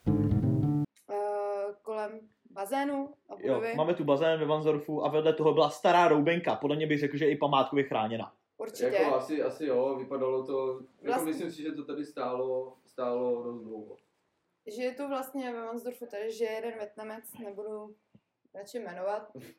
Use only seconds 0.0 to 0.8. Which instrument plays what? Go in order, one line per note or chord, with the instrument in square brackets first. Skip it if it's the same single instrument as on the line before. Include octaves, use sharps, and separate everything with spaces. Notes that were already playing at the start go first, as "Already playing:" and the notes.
[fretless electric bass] G#1 G#2 D3
E1 C2 G#2
A2 C3 D#3
D3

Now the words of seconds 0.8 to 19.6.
uh, kolem bazénu a jo, máme tu bazén ve Vanzorfu a vedle toho byla stará roubenka, podle mě bych řekl, že i památkově chráněna. Určitě. Jako asi, asi jo, vypadalo to, jako Vlastně- myslím si, že to tady stálo, stálo dost dlouho. Že je tu vlastně ve Mansdorfu tady, že je jeden Větnamec, nebudu radši jmenovat,